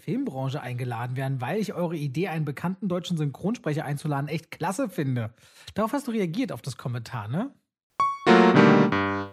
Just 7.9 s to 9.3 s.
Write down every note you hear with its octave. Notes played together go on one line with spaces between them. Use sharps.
C#6
F#3 A3 A#3 F4 F#4
B2 D3 D#3 G3 A3 A#3
G2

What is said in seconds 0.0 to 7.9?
Filmbranche eingeladen werden, weil ich eure Idee, einen bekannten deutschen Synchronsprecher einzuladen, echt klasse finde. Darauf hast du reagiert, auf das Kommentar, ne?